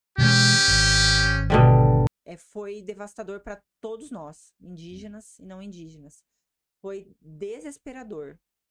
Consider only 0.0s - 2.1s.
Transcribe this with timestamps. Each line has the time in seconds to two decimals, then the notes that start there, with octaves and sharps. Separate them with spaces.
0.18 B2 E3 G#3 C#4 G4
0.68 G#1
1.50 B2 D3 G3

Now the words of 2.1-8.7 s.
é, foi devastador para todos nós, indígenas e não indígenas. Foi desesperador,